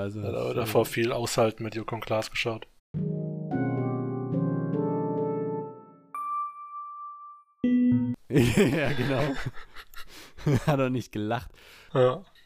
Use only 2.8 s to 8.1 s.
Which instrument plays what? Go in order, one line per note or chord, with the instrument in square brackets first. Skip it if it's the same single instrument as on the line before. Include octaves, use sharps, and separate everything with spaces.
[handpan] D#3 F#3 G#3
B2 G#3 C4 C#4 F4 F#5
G4
D#3 F3 C#4 C5
G#3 D4 A4
A4
[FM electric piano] D6
B3
A#2